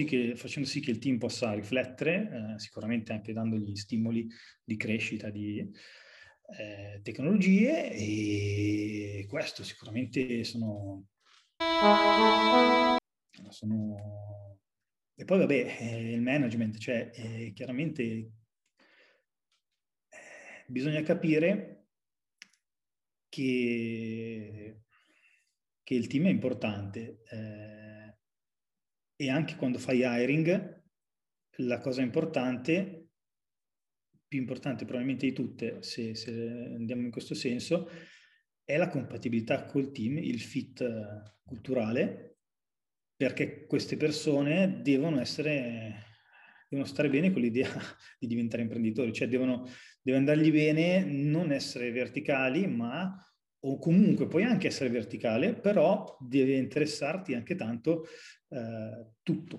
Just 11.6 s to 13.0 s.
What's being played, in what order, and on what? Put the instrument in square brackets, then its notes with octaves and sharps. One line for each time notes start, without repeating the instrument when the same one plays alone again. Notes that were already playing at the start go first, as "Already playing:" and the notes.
Already playing: [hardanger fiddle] E4
[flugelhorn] G#3
A3
B3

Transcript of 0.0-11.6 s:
che, facendo sì che il team possa riflettere, eh, sicuramente anche dandogli stimoli di crescita di eh, tecnologie e questo sicuramente sono,